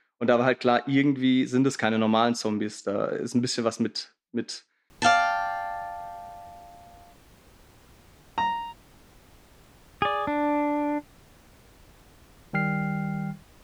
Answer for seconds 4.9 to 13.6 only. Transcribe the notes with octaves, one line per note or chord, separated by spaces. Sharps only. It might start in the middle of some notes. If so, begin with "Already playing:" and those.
D5 F5 G5 A5
A#5
G#4 D5
D4
D#3 G3 G5 F6 C7